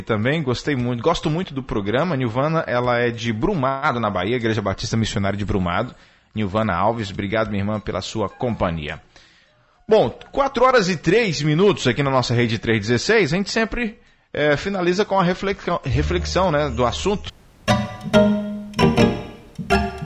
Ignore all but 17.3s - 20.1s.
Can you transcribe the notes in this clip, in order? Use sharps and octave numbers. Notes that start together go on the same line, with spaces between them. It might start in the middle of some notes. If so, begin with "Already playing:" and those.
C#5 D5 F#5 B5
G#3 A#4 D#5
D#2 G4 B4
A#2 D4 G#4
G4 F5 G#5 A5